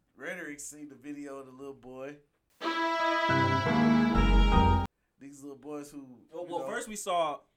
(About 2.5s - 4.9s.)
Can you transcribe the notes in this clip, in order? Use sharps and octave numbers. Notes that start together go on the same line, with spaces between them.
E4
D#5
G2 C3 E5 E6 F#6
D#2 G#3 A#3
F#1 A#4 E6
F2 G3 G5 A#5 D#6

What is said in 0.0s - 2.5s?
rhetoric. Seen the video of the little boy.